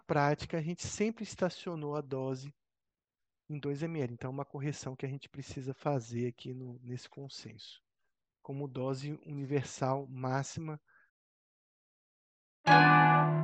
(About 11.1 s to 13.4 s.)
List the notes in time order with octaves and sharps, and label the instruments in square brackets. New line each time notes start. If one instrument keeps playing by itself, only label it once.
[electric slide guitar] D#3 F4 [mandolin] B3 G#5 [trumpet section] D4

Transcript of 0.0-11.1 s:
prática, a gente sempre estacionou a dose em 2 ml. Então, é uma correção que a gente precisa fazer aqui no, nesse consenso. Como dose universal máxima,